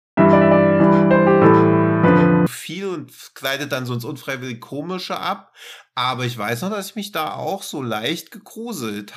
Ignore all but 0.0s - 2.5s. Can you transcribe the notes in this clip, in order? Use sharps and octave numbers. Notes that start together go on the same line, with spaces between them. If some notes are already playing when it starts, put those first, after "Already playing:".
G2 E3 G3 E5
D5
E5
D5
G2 E3 G3
C5
G4
A2 E3 G3 A4
F2 D3 F3 B4
B4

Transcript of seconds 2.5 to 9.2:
viel und kleidet dann so ins unfreiwillig Komische ab. Aber ich weiß noch, dass ich mich da auch so leicht gegruselt